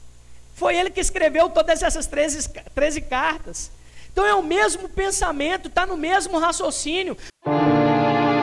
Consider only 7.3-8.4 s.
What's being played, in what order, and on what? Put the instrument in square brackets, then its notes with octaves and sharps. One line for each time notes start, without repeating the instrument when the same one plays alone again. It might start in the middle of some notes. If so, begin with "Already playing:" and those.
[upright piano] D3 [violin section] D4 F4 G#4
[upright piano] D#3
A#2 D3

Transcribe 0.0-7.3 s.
Foi ele que escreveu todas essas 13, 13 cartas. Então é o mesmo pensamento, está no mesmo raciocínio.